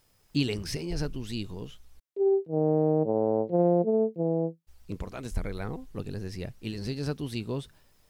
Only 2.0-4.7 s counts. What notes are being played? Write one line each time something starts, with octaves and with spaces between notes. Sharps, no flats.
G4
D#3
A2
F3
A3
E3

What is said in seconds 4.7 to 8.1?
importante esta regla, ¿no? Lo que les decía, y le enseñas a tus hijos